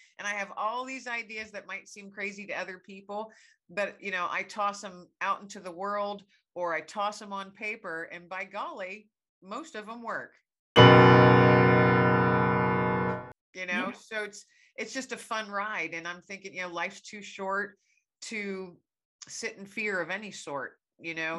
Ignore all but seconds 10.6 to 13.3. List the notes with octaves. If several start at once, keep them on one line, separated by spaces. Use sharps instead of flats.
F#1 B2 F#7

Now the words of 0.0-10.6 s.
And I have all these ideas that might seem crazy to other people, but you know, I toss them out into the world or I toss them on paper and by golly, most of them work,